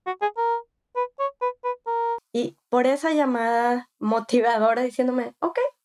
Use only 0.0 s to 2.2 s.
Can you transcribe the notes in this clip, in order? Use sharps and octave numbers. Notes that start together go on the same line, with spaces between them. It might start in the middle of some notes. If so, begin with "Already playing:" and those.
F#4
G#4
A#4
B4
C#5
B4
B4
A#4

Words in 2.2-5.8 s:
Y por esa llamada motivadora diciéndome, ok,